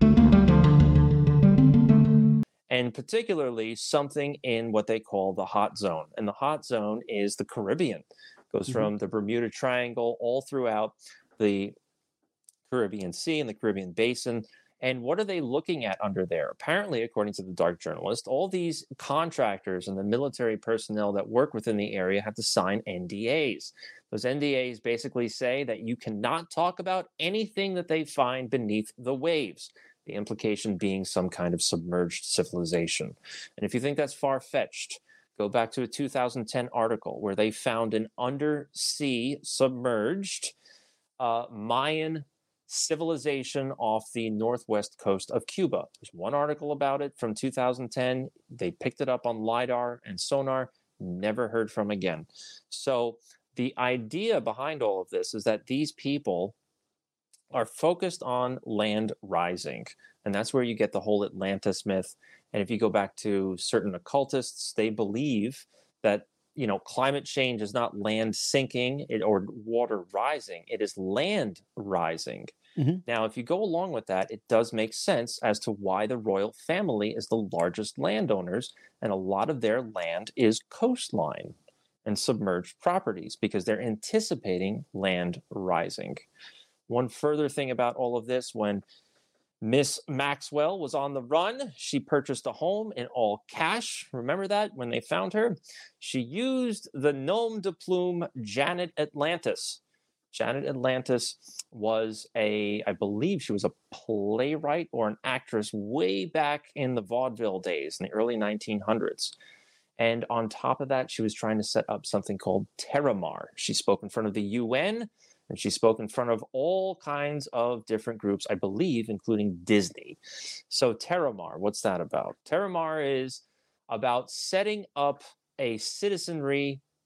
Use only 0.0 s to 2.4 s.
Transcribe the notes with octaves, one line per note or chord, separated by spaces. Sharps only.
D2 A3
D2 A#3
D2 G3
D3 F3
D3
D2
D3
D3
D3
D3 G3
D3 C4
D3 A#3
D3 A3
D3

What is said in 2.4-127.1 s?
and particularly something in what they call the hot zone. And the hot zone is the Caribbean, goes Mhm. from the Bermuda Triangle all throughout the Caribbean Sea and the Caribbean Basin. And what are they looking at under there? Apparently, according to the Dark Journalist, all these contractors and the military personnel that work within the area have to sign NDAs. Those NDAs basically say that you cannot talk about anything that they find beneath the waves. The implication being some kind of submerged civilization. And if you think that's far fetched, go back to a 2010 article where they found an undersea submerged uh, Mayan civilization off the northwest coast of Cuba. There's one article about it from 2010. They picked it up on LIDAR and sonar, never heard from again. So, the idea behind all of this is that these people are focused on land rising. And that's where you get the whole Atlantis myth. And if you go back to certain occultists, they believe that you know climate change is not land sinking or water rising it is land rising Mhm. now if you go along with that it does make sense as to why the royal family is the largest landowners and a lot of their land is coastline and submerged properties because they're anticipating land rising one further thing about all of this when Miss Maxwell was on the run. She purchased a home in all cash. Remember that when they found her? She used the nom de plume Janet Atlantis Janet Atlantis was a, I believe she was a playwright or an actress way back in the vaudeville days in the early 1900s. And on top of that, she was trying to set up something called TerraMar. She spoke in front of the UN and she spoke in front of all kinds of different groups, I believe, including Disney. So, TerraMar, what's that about? TerraMar is about setting up a citizenry